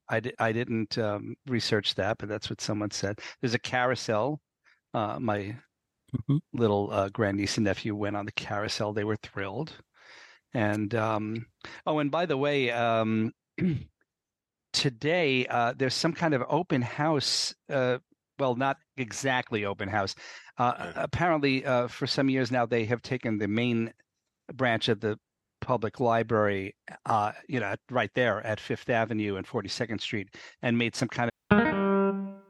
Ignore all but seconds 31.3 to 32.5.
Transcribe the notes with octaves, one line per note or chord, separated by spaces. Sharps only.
G#3
A#3
D#4
G3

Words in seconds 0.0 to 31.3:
I, di- I didn't um, research that, but that's what someone said. There's a carousel. Uh, my Mhm. little uh, grandniece and nephew went on the carousel. They were thrilled. And um, oh, and by the way, um, today uh, there's some kind of open house. Uh, well, not exactly open house. Uh, Okay. Apparently, uh, for some years now, they have taken the main branch of the public library, uh, you know, right there at Fifth Avenue and 42nd Street, and made some kind